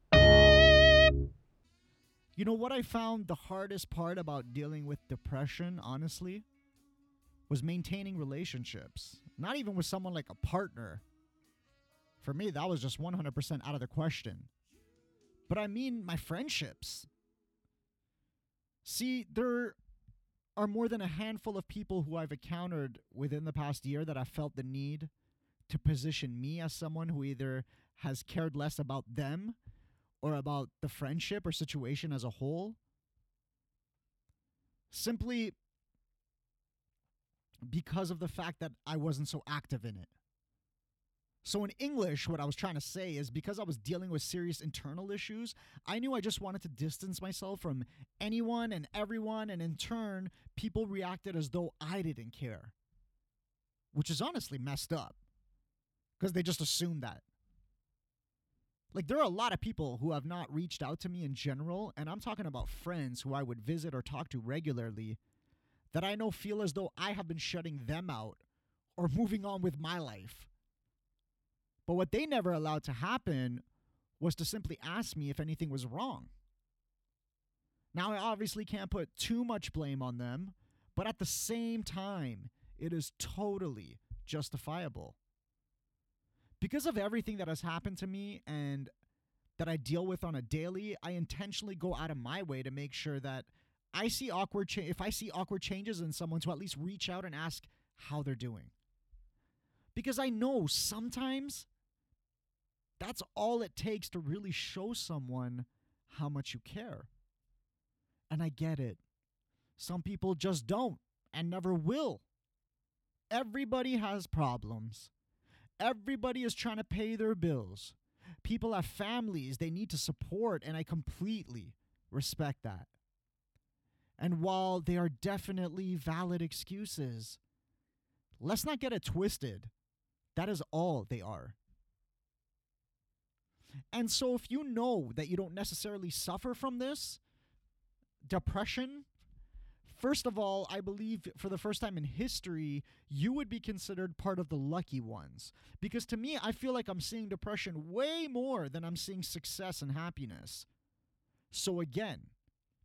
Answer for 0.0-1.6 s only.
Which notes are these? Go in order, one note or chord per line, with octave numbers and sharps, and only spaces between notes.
G1 C#2 D#5